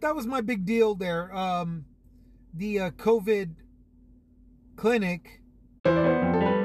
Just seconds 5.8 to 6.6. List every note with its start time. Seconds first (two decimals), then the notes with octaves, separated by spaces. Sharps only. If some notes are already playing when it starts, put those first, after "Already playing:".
5.85 E3 C5
5.96 D5
6.04 B3 C5
6.22 F2
6.33 A4
6.41 G3
6.46 B4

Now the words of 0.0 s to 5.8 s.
that was my big deal there. Um, the uh, COVID clinic